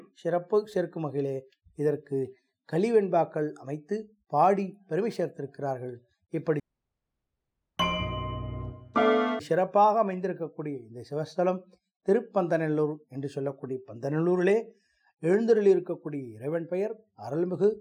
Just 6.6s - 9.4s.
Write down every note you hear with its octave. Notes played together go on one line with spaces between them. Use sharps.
D1 F3 D#5 C6 D7 F#7
B1 G2 B2
A3 B3 D4 F5 D6